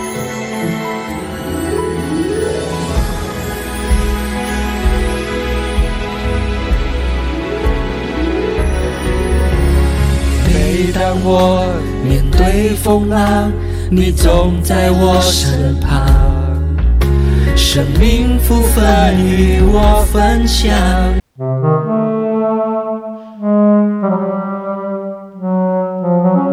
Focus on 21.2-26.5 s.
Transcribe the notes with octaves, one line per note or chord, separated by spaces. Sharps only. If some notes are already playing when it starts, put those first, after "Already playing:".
C3
D#3
A3
G#3
G3
F#3
G3
F#3
F3
F#3
C#4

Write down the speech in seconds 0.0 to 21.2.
每当我面对风浪，你总在我身旁，生命福分与我分享，